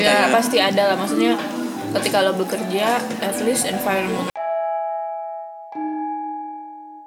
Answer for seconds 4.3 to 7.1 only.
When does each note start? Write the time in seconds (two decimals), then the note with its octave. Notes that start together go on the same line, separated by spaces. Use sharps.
4.36 E5 G#5
5.72 D#4 G#5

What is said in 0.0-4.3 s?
Ya kayak pasti ada lah. Maksudnya ketika lo bekerja at least environment